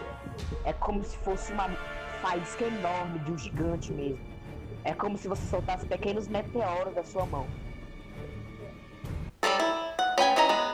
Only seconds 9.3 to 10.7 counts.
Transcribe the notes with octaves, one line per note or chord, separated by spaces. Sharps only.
F#3 G3 A#3 C4 A4
E4
F#5
C#4 B4 G5 G#5
E3 C#4 D#5 A#5
G#3 B3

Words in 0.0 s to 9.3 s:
É como se fosse uma faísca enorme de um gigante mesmo. É como se você soltasse pequenos meteoros da sua mão.